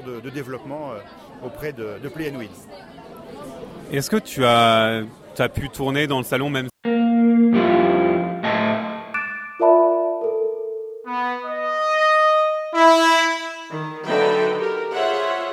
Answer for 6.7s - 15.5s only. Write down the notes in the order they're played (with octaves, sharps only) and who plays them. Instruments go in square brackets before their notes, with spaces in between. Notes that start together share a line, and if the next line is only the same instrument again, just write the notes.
[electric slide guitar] A#3
F2 G3 E4 F4
A2 D#5 E5 A5
[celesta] D6 F#6 A6 D7 E7
F4 A#4 D5 E5 A5 B5
A4 A#4
[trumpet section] B3
D#5
E4
[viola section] D#3
D3 F#3 D#4 B4 E5 G5
G4 A#4
F4 G#4 C5 C#5 E5 F#5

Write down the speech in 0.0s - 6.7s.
de, développement auprès de, de Play Win. Est-ce que tu as, pu tourner dans le salon, même